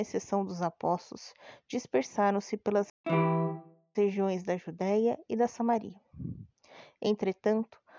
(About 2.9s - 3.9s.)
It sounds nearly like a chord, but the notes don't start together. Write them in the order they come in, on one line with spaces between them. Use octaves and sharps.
E4 E3 G4